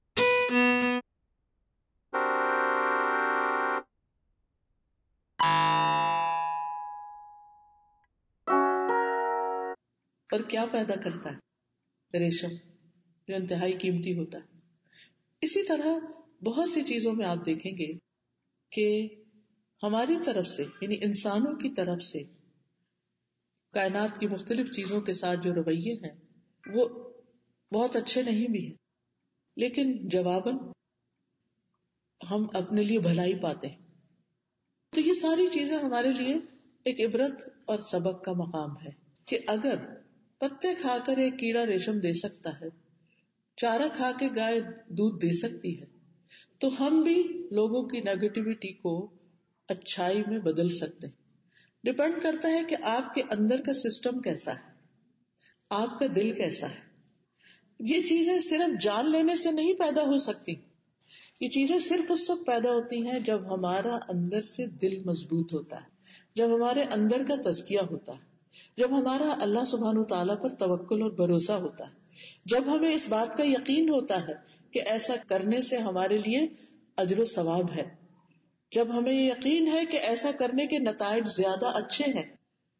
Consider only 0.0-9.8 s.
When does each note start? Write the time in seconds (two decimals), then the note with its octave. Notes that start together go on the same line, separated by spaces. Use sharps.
0.17 B4
0.53 B3
2.13 C4 D4 F#4 G4 A#4 C5
5.41 G#5 B5
8.47 C#4 F#4 E5
8.89 A#4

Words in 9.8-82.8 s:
اور کیا پیدا کرتا ہے؟ ریشم جو انتہائی قیمتی ہوتا ہے۔ اسی طرح بہت سی چیزوں میں آپ دیکھیں گے کہ ہماری طرف سے یعنی انسانوں کی طرف سے، کائنات کی مختلف چیزوں کے ساتھ جو رویے ہیں، وہ بہت اچھے نہیں بھی ہیں۔ لیکن جواباً ہم اپنے لیے بھلائی پاتے ہیں۔ تو یہ ساری چیزیں ہمارے لیے ایک عبرت اور سبق کا مقام ہے کہ اگر پتے کھا کر ایک کیڑا ریشم دے سکتا ہے، چارہ کھا کے گائے دودھ دے سکتی ہے، تو ہم بھی لوگوں کی نیگیٹیوٹی کو اچھائی میں بدل سکتے ڈپینڈ کرتا ہے کہ آپ کے اندر کا سسٹم کیسا ہے، آپ کا دل کیسا ہے۔ یہ چیزیں صرف جان لینے سے نہیں پیدا ہو سکتی۔ یہ چیزیں صرف اس وقت پیدا ہوتی ہیں جب ہمارا اندر سے دل مضبوط ہوتا ہے، جب ہمارے اندر کا تزکیہ ہوتا ہے، جب ہمارا اللہ سبحان تعالیٰ پر توکل اور بھروسہ ہوتا ہے۔ جب ہمیں اس بات کا یقین ہوتا ہے کہ ایسا کرنے سے ہمارے لیے اجر و ثواب ہے۔ جب ہمیں یقین ہے کہ ایسا کرنے کے نتائج زیادہ اچھے ہیں،